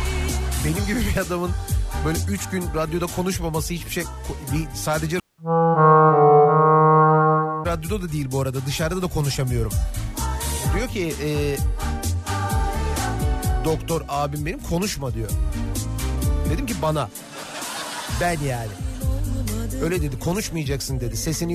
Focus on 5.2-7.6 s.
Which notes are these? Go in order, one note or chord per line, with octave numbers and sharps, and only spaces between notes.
E3
D#3
D3
D#3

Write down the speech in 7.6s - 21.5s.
radyoda da değil bu arada dışarıda da konuşamıyorum. Diyor ki e, doktor abim benim konuşma diyor. Dedim ki bana ben yani. Öyle dedi konuşmayacaksın dedi. Sesini